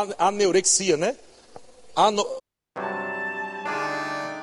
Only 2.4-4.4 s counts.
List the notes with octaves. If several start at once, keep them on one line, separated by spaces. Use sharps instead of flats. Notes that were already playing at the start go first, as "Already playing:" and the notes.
G2 C3 F#3 G3 A5
D3 A3 D4 D#4 F4 G#4 D5 G5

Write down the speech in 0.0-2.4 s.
a, aneurexia, né? Ano,